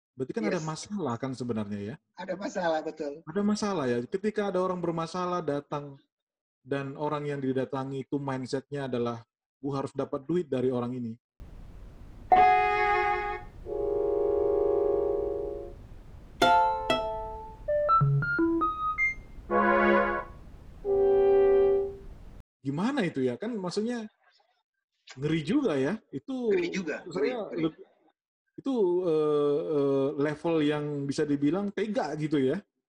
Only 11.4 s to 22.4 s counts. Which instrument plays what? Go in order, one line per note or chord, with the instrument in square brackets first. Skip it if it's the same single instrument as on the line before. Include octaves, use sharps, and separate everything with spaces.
[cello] F#4 G#4 [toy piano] F#5
[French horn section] E4 F4 G4 G#4 A#4 C#5
[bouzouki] A4 [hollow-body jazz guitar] C5 F5
[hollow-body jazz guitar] E5
[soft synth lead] D5
E6
C#3
F6
E4
D#6
C7
[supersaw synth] G#3 F4 B4 C#5
[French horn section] B3 C#4 G4